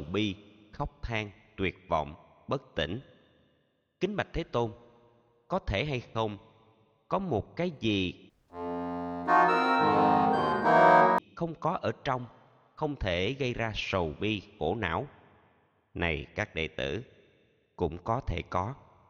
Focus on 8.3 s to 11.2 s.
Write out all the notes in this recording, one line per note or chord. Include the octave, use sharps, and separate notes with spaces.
F2
F3 D#4 F4 F#4
C4 A#4 E6
F2 G#2 D#3
D#2 B2 G#3 G6
E3 F#3 A#3 D#4 E4